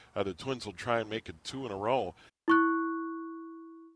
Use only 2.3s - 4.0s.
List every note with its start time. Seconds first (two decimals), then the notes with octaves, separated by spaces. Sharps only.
2.48 E4 C#6 F#6